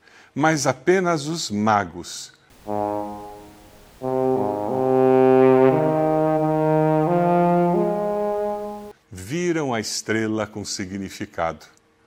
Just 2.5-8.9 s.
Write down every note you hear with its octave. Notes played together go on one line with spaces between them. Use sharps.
G#2
C3
G#2
C3
D#3
D#3
F3
G#3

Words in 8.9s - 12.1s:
viram a estrela com significado.